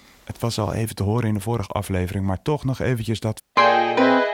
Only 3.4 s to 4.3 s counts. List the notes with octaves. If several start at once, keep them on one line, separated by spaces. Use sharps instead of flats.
A#2 G#4 A4 D#5 G5 C6 G#6
C4 E4 G#4 B4 D#5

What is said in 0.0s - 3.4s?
Het was al even te horen in de vorige aflevering, maar toch nog eventjes dat